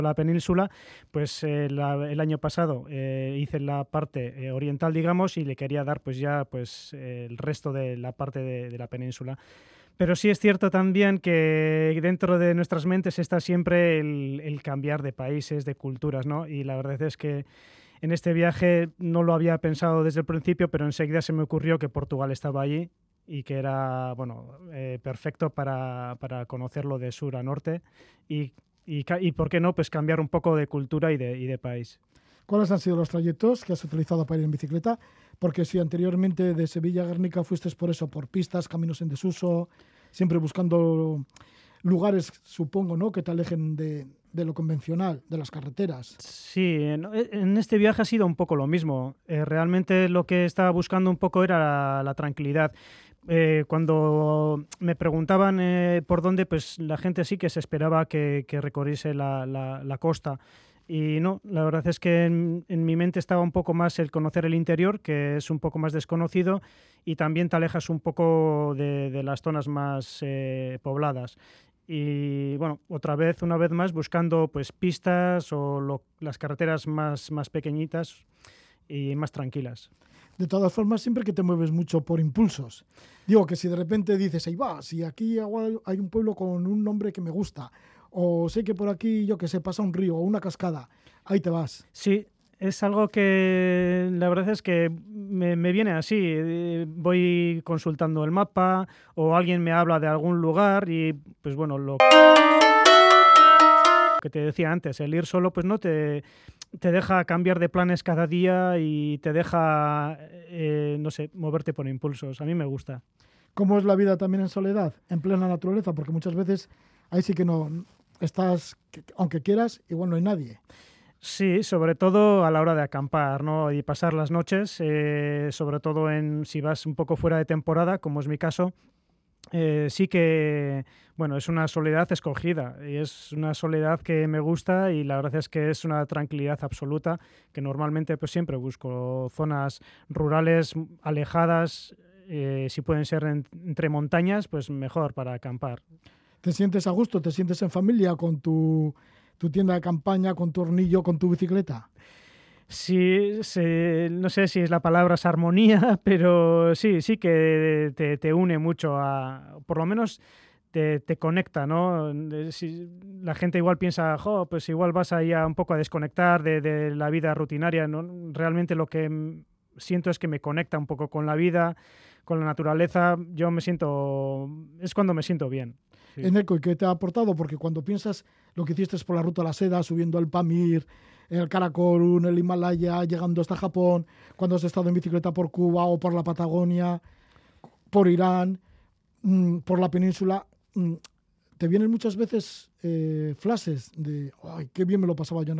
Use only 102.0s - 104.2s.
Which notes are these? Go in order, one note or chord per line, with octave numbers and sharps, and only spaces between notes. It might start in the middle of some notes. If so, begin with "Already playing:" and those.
Already playing: C4 D#5
D#4
D4
A4
F#4 E5
D4
D#4
D#4
F4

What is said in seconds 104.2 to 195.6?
que te decía antes, el ir solo pues no te, te deja cambiar de planes cada día y te deja, eh, no sé, moverte por impulsos. A mí me gusta. ¿Cómo es la vida también en soledad, en plena naturaleza? Porque muchas veces ahí sí que no, estás, aunque quieras, igual no hay nadie. Sí, sobre todo a la hora de acampar ¿no? y pasar las noches, eh, sobre todo en si vas un poco fuera de temporada, como es mi caso, eh, sí que, bueno, es una soledad escogida y es una soledad que me gusta y la verdad es que es una tranquilidad absoluta que normalmente pues siempre busco zonas rurales alejadas, eh, si pueden ser entre montañas, pues mejor para acampar te sientes a gusto, te sientes en familia con tu, tienda de campaña, con tu hornillo, con tu bicicleta. Sí, no sé si es la palabra es armonía, pero sí, sí que te, une mucho a, por lo menos te, conecta, ¿no? Si la gente igual piensa, pues igual vas ahí a un poco a desconectar de, de, la vida rutinaria, ¿no? Realmente lo que siento es que me conecta un poco con la vida, con la naturaleza, yo me siento, es cuando me siento bien. En Eco, ¿y qué te ha aportado? Porque cuando piensas lo que hiciste por la ruta a la seda, subiendo el Pamir, el Karakorum, el Himalaya, llegando hasta Japón, cuando has estado en bicicleta por Cuba o por la Patagonia, por Irán, mm, por la península, mm, te vienen muchas veces eh, flashes de, ay, qué bien me lo pasaba yo en